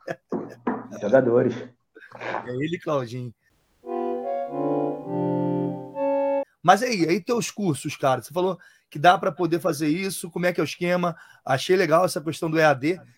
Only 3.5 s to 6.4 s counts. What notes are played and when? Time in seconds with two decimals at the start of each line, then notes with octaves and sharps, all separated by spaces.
3.86 B3 F4 G4 B4
4.24 C#5 F5
4.49 D3 C4 C#4 F4 B4
5.04 C3 F3 D4 G4
5.96 C#4 C#5 A5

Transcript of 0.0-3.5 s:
Jogadores. É ele, Claudinho.